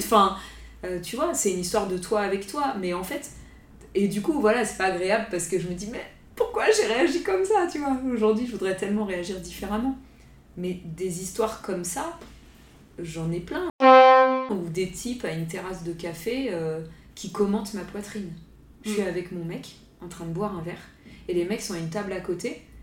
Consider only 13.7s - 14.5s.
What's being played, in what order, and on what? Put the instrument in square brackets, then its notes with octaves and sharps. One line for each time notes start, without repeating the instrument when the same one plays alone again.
[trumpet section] C4